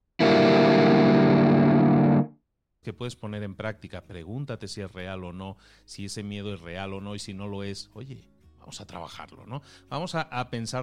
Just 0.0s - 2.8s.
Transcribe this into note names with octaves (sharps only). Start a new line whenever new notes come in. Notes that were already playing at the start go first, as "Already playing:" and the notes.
D3 F#3 G3 A#3 E4